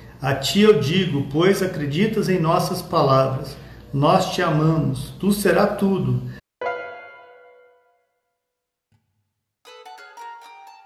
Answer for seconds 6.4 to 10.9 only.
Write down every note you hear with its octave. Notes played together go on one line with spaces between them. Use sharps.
B4 C#5 F5
A4 B4 D#6
F#5 A5
G#4 C#5 F6 F#6
F#4 A#4 A#5
G5 A#5 D6 D#6
A5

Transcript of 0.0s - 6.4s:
A ti eu digo, pois acreditas em nossas palavras. Nós te amamos, tu será tudo